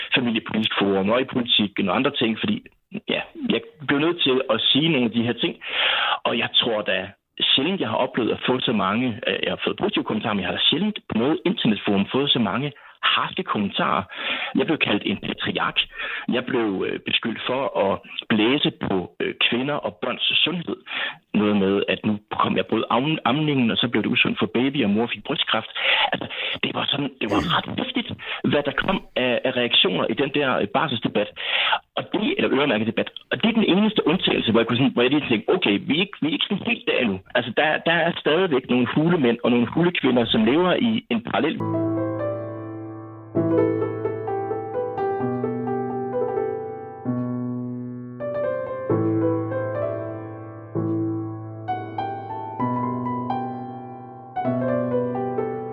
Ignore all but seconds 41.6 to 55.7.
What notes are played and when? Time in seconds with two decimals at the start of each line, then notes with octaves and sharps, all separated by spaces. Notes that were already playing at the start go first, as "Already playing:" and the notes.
Already playing: A2 E3 B5
41.74 E5
41.97 C5
42.19 D5
43.35 A2 E3 E5
43.51 B4
43.58 A4
43.81 A4
44.05 A4
44.27 G4
44.50 A4
44.74 B4
44.98 G4
45.20 B2 G4
45.43 A4
45.67 G4
45.90 G4
46.13 B4
46.21 A4
46.28 G4
46.36 A4
47.05 B2
48.20 D5
48.34 D5
48.43 C5
48.66 C5
48.89 A2 E3 A4
49.21 B4
49.51 C5
49.75 D5
49.82 E5
50.75 A2 E3
51.68 F#5
51.98 G5
52.30 A5
52.59 B2 B5
52.76 B5
52.83 C6
53.06 B5
53.30 G5
54.36 F#5
54.45 B2 E5
54.61 C5
54.68 D5
54.91 B4
55.15 G4
55.38 A4